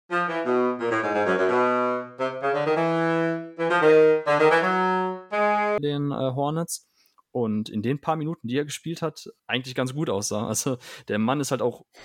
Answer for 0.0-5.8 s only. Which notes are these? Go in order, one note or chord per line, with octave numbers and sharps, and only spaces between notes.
F3
E3
B2
A#2
A2
G#2
G#2
F#2
F#2
B2
C3
C#3
D3
D#3
E3
E3
F3
D#3
D3
D#3
E3
F#3
G#3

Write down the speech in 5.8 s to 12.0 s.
den äh, Hornets und in den paar Minuten, die er gespielt hat, eigentlich ganz gut aussah. Also der Mann ist halt auch